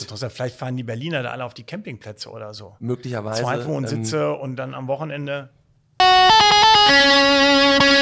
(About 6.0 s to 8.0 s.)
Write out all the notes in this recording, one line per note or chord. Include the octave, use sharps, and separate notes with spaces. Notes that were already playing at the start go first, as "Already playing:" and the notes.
Already playing: F#4
A4
G#4
G#4
A4
G#4
C#4
C#4